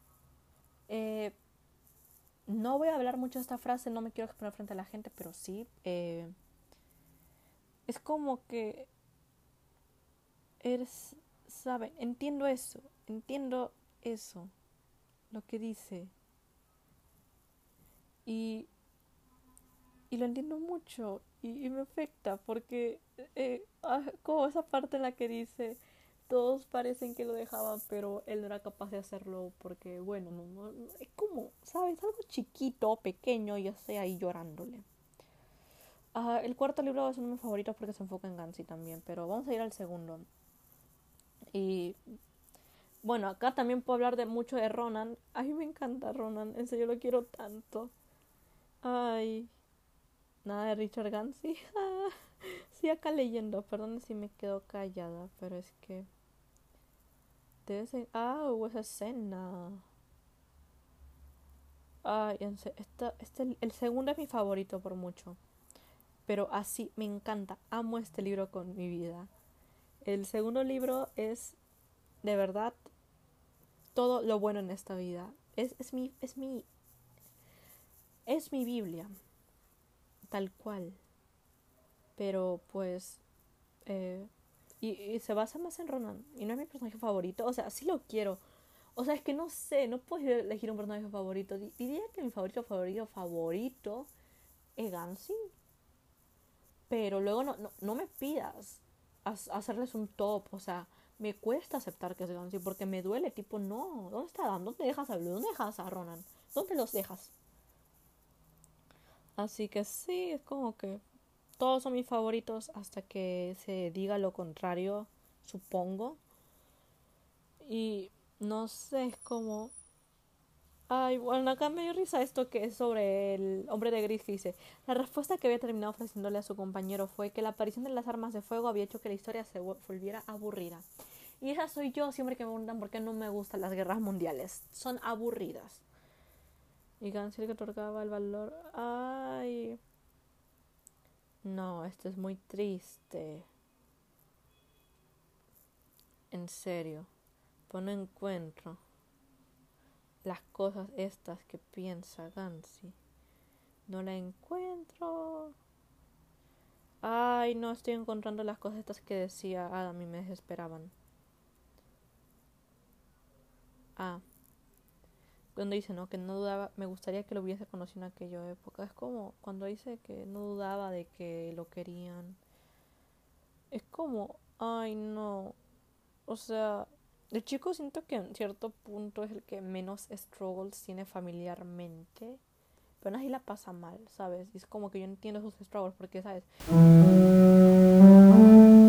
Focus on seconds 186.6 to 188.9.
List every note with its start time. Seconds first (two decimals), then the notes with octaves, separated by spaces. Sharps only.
186.69 E3
187.02 F#3
188.00 G3
188.33 A3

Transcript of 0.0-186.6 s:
Eh, no voy a hablar mucho de esta frase, no me quiero exponer frente a la gente, pero sí. Eh, es como que eres, sabe, entiendo eso, entiendo eso, lo que dice. Y, y lo entiendo mucho. y, me afecta porque eh, ah, como esa parte en la que dice todos parecen que lo dejaban pero él no era capaz de hacerlo porque bueno no, no, es como sabes algo chiquito pequeño y yo estoy ahí llorándole ah, el cuarto libro es uno de mis favoritos porque se enfoca en Gansy también pero vamos a ir al segundo. Y bueno acá también puedo hablar de mucho de Ronan. A mí me encanta Ronan en serio lo quiero tanto. Ay Nada de Richard Gansey. sí, acá leyendo. Perdón si me quedo callada, pero es que. Debe. Ah, hubo esa escena. Ay, esta, este, el segundo es mi favorito por mucho. Pero así, me encanta. Amo este libro con mi vida. El segundo libro es, de verdad, todo lo bueno en esta vida. Es, es mi, es mi, es mi Biblia tal cual. Pero pues... Eh, y, se basa más en Ronan. Y no es mi personaje favorito. O sea, sí lo quiero. O sea, es que no sé, no puedo elegir un personaje favorito. Diría que mi favorito, favorito, favorito es Gansy. Pero luego no, no, no me pidas hacerles un top. O sea, me cuesta aceptar que es Gansy porque me duele. Tipo, no, ¿dónde está Dan? ¿Dónde dejas a Blue? ¿Dónde dejas a Ronan? ¿Dónde los dejas? Así que sí, es como que todos son mis favoritos hasta que se diga lo contrario, supongo. Y no sé, es como... Ay, bueno, acá me dio risa esto que es sobre el hombre de gris que dice, la respuesta que había terminado ofreciéndole a su compañero fue que la aparición de las armas de fuego había hecho que la historia se volviera aburrida. Y esa soy yo siempre que me preguntan por qué no me gustan las guerras mundiales. Son aburridas. Y Gansel que otorgaba el valor. Ay. No, esto es muy triste. En serio. Pues no encuentro las cosas estas que piensa Gansy. No la encuentro. Ay, no estoy encontrando las cosas estas que decía Adam y me desesperaban. Ah cuando dice, ¿no? Que no dudaba, me gustaría que lo hubiese conocido en aquella época. Es como cuando dice que no dudaba de que lo querían. Es como, ay, no. O sea, el chico siento que en cierto punto es el que menos struggles tiene familiarmente. Pero así la pasa mal, ¿sabes? Y es como que yo entiendo sus struggles porque, ¿sabes?